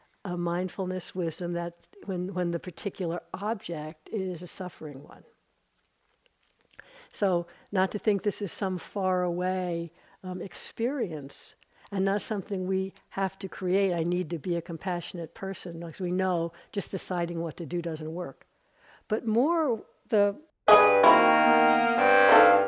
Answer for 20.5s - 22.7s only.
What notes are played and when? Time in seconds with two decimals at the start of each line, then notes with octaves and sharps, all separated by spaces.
20.68 G2 G#4 B4 D#5
21.03 D#3 A#3 C4 E4 F#4
21.44 B3
21.97 G2 C4
22.29 D#4 A4 F5